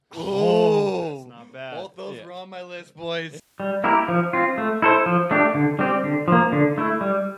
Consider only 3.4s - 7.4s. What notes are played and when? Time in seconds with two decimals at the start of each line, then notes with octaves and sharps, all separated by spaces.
3.60 G3
3.84 A#3 E4 G4 A#4
4.08 F3
4.33 C4 F4
4.58 A3
4.82 E4 A4 C5
5.06 F3
5.31 A3 D4 G4
5.54 D3
5.79 G3 C4 G4
6.04 D3
6.28 F3 A#3
6.52 D3
6.78 A3 E4
7.01 G3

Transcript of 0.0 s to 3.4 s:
Oh, It's not bad. Both those Yeah. were on my list, boys.